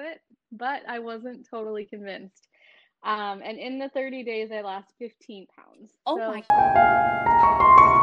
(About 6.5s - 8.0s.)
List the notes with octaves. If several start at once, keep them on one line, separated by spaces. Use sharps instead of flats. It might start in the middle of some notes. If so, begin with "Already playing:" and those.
Already playing: G#5
G5
F5
A#5
C#6
C6
C#6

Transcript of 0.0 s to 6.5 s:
it, but I wasn't totally convinced. Um, and in the 30 days, I lost 15 pounds. Oh so my